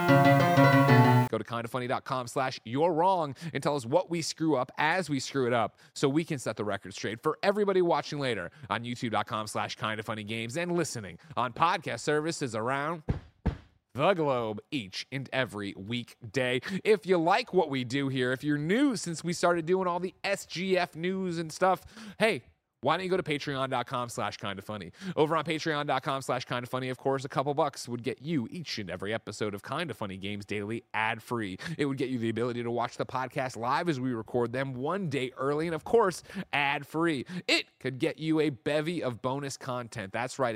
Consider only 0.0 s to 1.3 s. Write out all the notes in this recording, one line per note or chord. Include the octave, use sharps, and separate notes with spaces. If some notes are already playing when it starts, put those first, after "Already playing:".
Already playing: F3
C#3
C#3
F3 C5
C#3
B4
C#3
B2 A4
B2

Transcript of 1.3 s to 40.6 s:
Go to kindafunny.com slash you're wrong and tell us what we screw up as we screw it up so we can set the record straight for everybody watching later on youtube.com slash kind of funny games and listening on podcast services around the globe each and every weekday. If you like what we do here, if you're new since we started doing all the SGF news and stuff, hey, why don't you go to patreon.com slash kind of funny? Over on patreon.com slash kind of funny, of course, a couple bucks would get you each and every episode of Kinda Funny Games Daily ad free. It would get you the ability to watch the podcast live as we record them one day early, and of course, ad free. It could get you a bevy of bonus content. That's right.